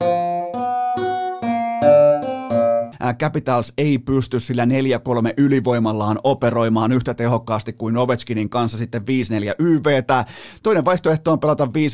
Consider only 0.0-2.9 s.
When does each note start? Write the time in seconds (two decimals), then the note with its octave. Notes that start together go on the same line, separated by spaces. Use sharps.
0.01 F3
0.54 B3
0.97 F#4
1.42 A#3
1.82 D3
2.22 C4
2.50 A#2